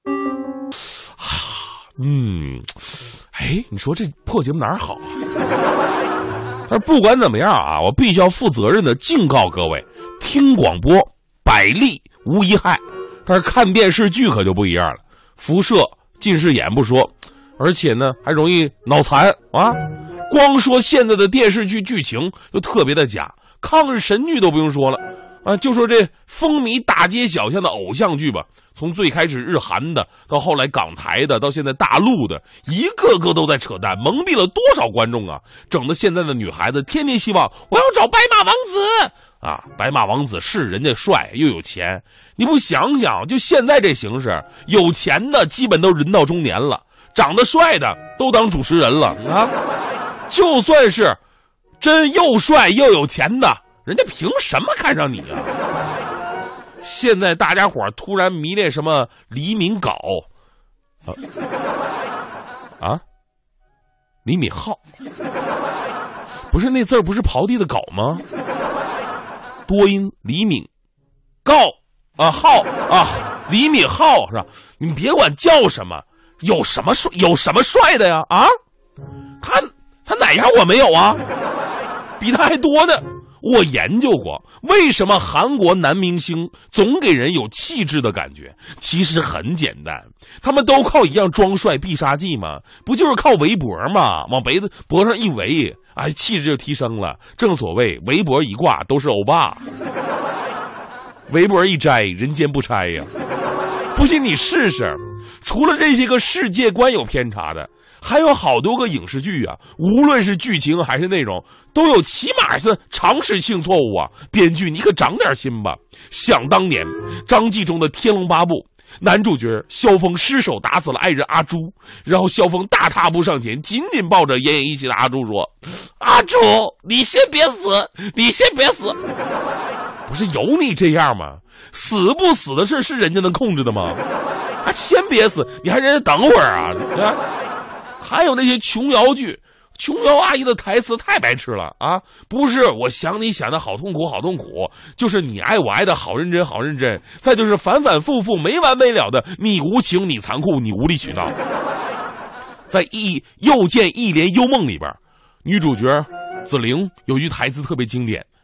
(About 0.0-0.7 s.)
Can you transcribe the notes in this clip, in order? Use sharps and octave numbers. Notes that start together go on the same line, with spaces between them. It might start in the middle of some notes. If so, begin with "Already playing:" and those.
C#4 G4
C4
C#4